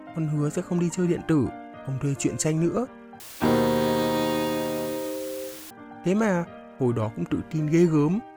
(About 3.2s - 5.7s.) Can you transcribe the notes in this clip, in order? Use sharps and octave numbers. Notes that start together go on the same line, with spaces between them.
D#2 B2 D#3 D#4 G4 C5